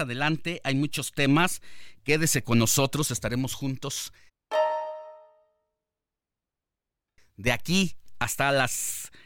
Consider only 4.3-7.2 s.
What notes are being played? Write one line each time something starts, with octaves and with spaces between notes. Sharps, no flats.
A4 D#5 A#5